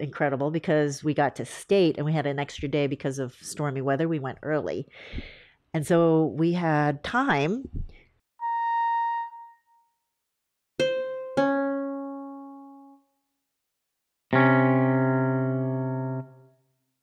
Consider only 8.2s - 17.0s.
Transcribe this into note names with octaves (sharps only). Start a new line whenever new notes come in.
A#5
C5
C#4
C3 C#4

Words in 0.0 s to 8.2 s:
incredible because we got to state and we had an extra day because of stormy weather. We went early. And so we had time